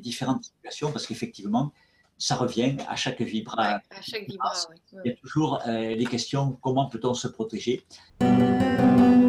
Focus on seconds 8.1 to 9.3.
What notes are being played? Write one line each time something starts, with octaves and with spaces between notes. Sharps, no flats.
B2 G3 B3
B3
C4
C3 G3 B3
B3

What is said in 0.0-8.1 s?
différentes situations, parce qu'effectivement, ça revient à chaque Vibra. à chaque Vibra, oui. Il y a toujours euh, les questions comment peut-on se protéger?